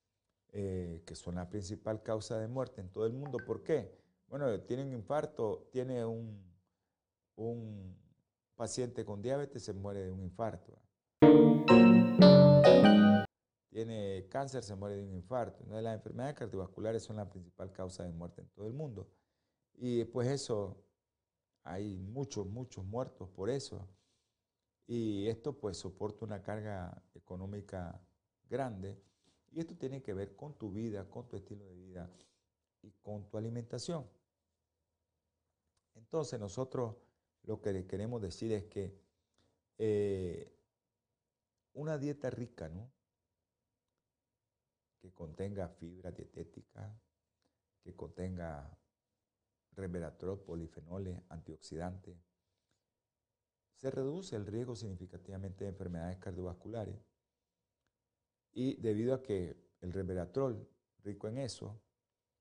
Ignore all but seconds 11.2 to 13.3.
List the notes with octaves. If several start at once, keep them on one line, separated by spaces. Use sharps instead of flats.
D3 D#3 A#3
A#2 F#3 C5 A#5 E6
F#2 C#3 D4
F#3 B3 C#4 F#4 D#5
G#2 D#5 G5 F#6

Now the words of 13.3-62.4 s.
Tiene cáncer, se muere de un infarto. Entonces, las enfermedades cardiovasculares son la principal causa de muerte en todo el mundo. Y pues eso, hay muchos, muchos muertos por eso. Y esto pues soporta una carga económica grande. Y esto tiene que ver con tu vida, con tu estilo de vida y con tu alimentación. Entonces nosotros lo que queremos decir es que eh, una dieta rica, ¿no? Que contenga fibra dietética, que contenga resveratrol, polifenoles, antioxidantes. Se reduce el riesgo significativamente de enfermedades cardiovasculares y debido a que el resveratrol, rico en eso,